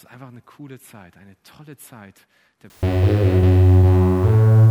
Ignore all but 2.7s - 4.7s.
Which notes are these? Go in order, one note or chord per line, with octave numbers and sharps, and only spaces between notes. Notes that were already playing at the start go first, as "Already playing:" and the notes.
F#2
G#2
F#2
F#2
F#2
A2